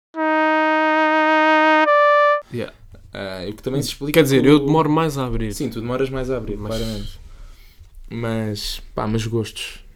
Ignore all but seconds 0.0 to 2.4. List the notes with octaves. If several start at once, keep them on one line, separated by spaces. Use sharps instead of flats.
D#4
D5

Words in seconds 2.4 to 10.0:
Yeah. Ah, o que também se explica. Quer dizer, eu demoro mais a abrir. Sim, tu demoras mais a abrir, Mas- claramente. Mas, pá, mas gostos.